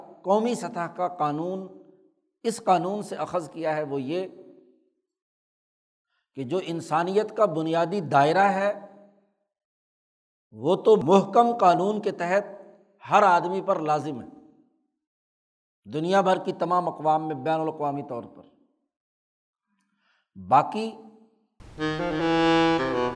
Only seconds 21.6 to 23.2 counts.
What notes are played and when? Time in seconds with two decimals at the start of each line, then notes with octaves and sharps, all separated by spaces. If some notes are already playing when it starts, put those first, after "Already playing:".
21.80 D#3
22.00 F3
22.11 D#3
22.20 E3
22.79 C3
22.93 B2